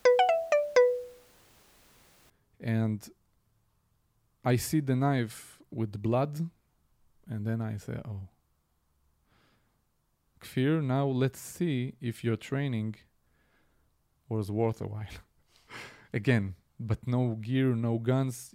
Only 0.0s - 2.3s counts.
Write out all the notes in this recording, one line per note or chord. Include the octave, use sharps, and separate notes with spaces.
B4
F#5
E5
D5
B4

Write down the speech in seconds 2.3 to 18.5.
and I see the knife with blood, and then I say, "Oh, Kfir, now let's see if your training was worth a while." Again, but no gear, no guns.